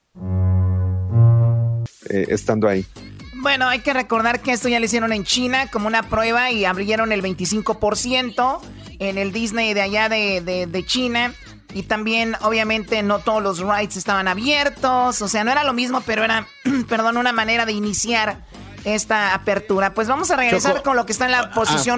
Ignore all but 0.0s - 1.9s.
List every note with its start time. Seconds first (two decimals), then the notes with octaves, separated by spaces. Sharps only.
0.18 F#2
1.10 A#2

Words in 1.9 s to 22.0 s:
estando ahí. Bueno, hay que recordar que esto ya lo hicieron en China como una prueba y abrieron el 25% en el Disney de allá de, de China. Y también, obviamente, no todos los rides estaban abiertos. O sea, no era lo mismo, pero era, perdón, una manera de iniciar esta apertura. Pues vamos a regresar con lo que está en la posición ah.